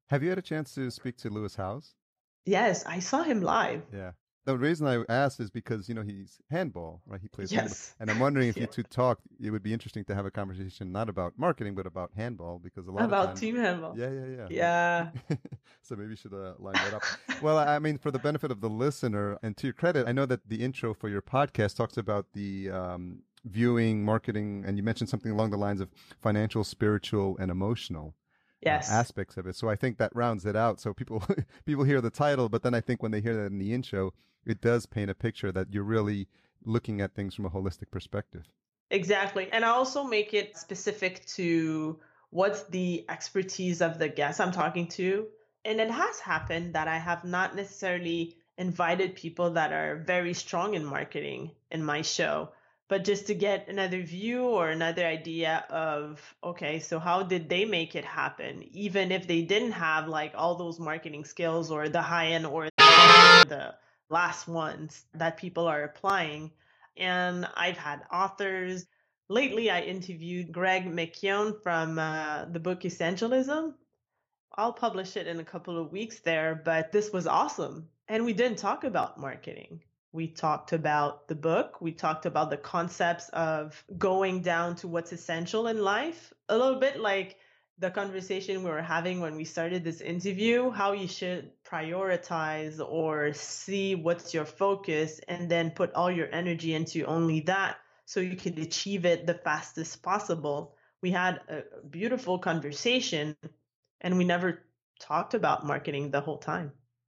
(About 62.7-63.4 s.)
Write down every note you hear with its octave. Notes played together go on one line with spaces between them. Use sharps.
D#3 G#4
E3
F3 G#4
F3 A4
A#4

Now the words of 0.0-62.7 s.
Have you had a chance to speak to Lewis Howes? Yes, I saw him live. Yeah. The reason I asked is because you know he's handball, right? He plays yes. handball, and I'm wondering if Yeah. you two talk, it would be interesting to have a conversation not about marketing but about handball because a lot About times, team handball. yeah, yeah, yeah, Yeah. so maybe you should uh, line that up. well, I mean, for the benefit of the listener, and to your credit, I know that the intro for your podcast talks about the um, viewing, marketing, and you mentioned something along the lines of financial, spiritual, and emotional. Uh, Yes. aspects of it. So I think that rounds it out. So people people hear the title, but then I think when they hear that in the intro, it does paint a picture that you're really looking at things from a holistic perspective. Exactly. And I also make it specific to what's the expertise of the guest I'm talking to. And it has happened that I have not necessarily invited people that are very strong in marketing in my show, but just to get another view or another idea of, okay, so how did they make it happen? Even if they didn't have like all those marketing skills or the high end or